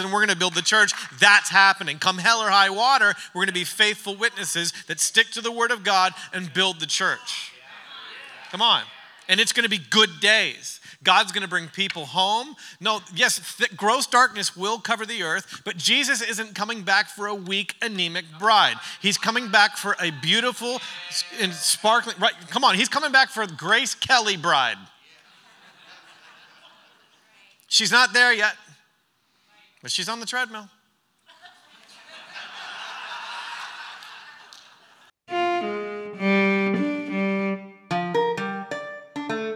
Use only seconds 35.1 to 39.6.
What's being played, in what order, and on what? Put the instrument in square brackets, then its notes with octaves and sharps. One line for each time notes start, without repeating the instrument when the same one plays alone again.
[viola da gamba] F4
G#3
G3
D4
G3
[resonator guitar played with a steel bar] F3
A#4
G3
D5
D4
A3